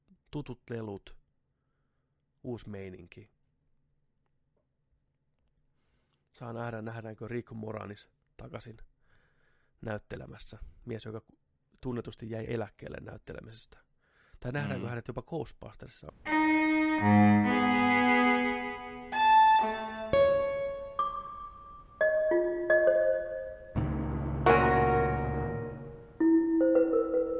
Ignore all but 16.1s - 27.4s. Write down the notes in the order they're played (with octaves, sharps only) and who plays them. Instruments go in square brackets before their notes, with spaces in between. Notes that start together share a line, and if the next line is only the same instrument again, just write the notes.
[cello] D#4
G#2
B3 G#4
[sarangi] A5
A3
[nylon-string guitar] C#5
[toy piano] D6
D#5
F4
D#5
C5
[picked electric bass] C#2 A2 D#3
[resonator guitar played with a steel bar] A#2 A#4 [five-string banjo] C#4 F#4
[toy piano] E4
C5
B4
A#4
B4